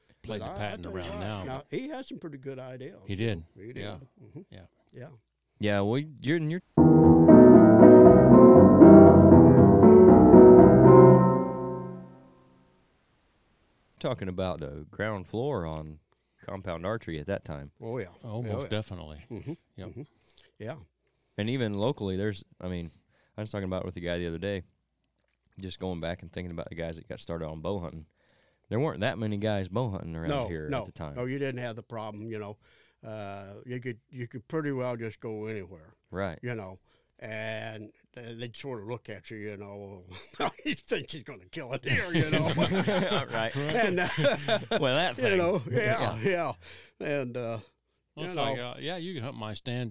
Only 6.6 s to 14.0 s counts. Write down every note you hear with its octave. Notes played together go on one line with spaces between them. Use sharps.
E2 D#3
E2
B2 F#3 A3 D#4
A2
F#3 B3 D#4
C2
B2 F#3 A3 C4
G1
F#2 E3 G3 D#4
F#1
E2 C3 E3
G2
F#3 A3
B1
A2 F#3 B3 D#4
C2
C3 F#3 C4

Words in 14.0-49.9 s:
talking about the ground floor on compound archery at that time, Oh yeah. Oh, most yeah. definitely. Mhm, Yep. mhm. Yeah. and even locally, there's. I mean, I was talking about it with the guy the other day. Just going back and thinking about the guys that got started on bow hunting. There weren't that many guys bow hunting around No, here no, at the time. no. You didn't have the problem. You know, uh, you could you could pretty well just go anywhere. Right. You know. And they'd sort of look at you, you know. you think she's going to kill a deer, you know. right. and uh, Well, that thing. you know, yeah, yeah, and uh, Well, you it's know, like, uh, yeah, you can hunt my stand,